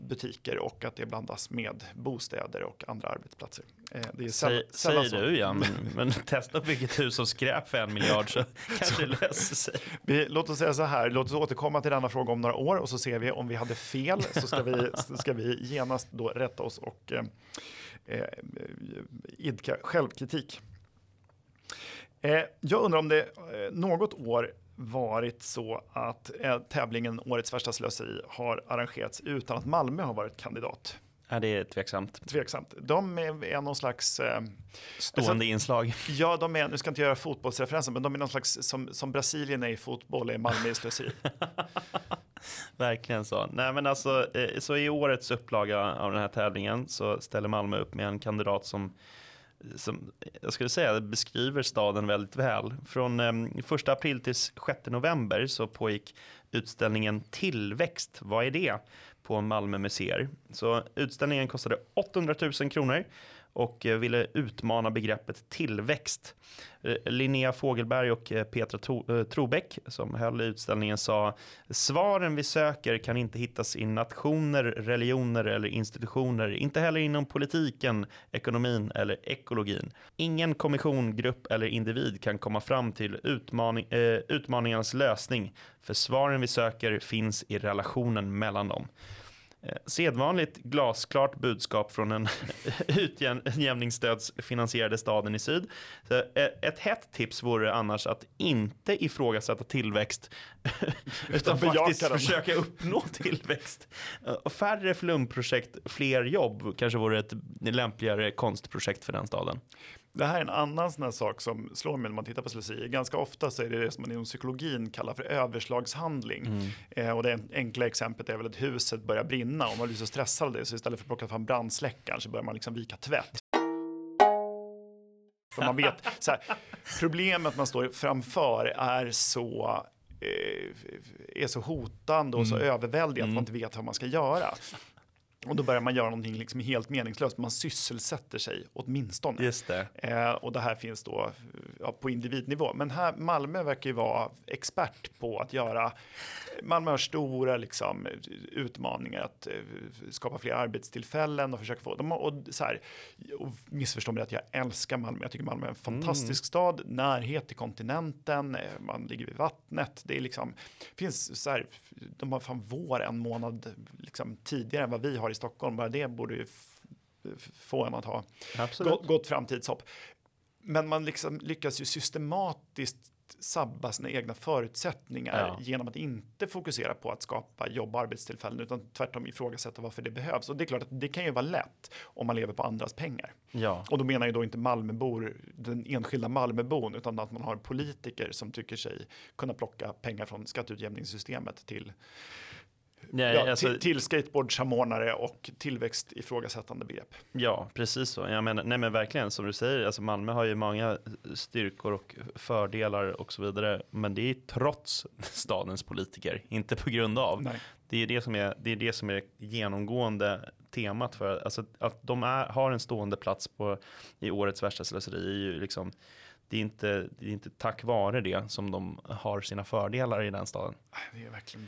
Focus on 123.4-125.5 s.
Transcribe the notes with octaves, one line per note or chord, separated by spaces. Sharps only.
E3 A#4
G#3 F#5 G#5